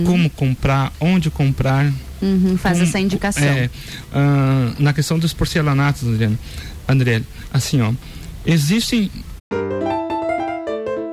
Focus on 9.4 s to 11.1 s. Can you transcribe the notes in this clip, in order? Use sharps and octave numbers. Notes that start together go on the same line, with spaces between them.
G2 A#4
C5
E4 G5
A5
E4 A5
E5
F5
E4 G5
F5
A3 D5
C5
E4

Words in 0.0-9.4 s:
Como comprar, onde comprar. Uhum, faz como- essa indicação. É, ah, na questão dos porcelanatos, Adriano, André, assim, ó, existem